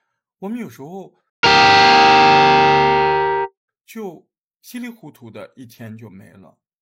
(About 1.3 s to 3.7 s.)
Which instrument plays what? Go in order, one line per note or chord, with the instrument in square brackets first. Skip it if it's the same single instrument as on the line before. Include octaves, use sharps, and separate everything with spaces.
[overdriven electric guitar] G4 A#4